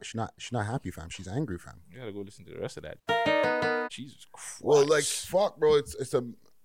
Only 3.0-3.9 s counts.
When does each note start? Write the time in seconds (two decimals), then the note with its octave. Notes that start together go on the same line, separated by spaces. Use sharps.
3.09 A#4 F5
3.26 D#4 D5
3.44 B3 B4
3.61 B3 A#4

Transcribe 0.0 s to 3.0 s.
She's not. She's not happy, fam. She's angry, fam. You gotta go listen to the rest of that.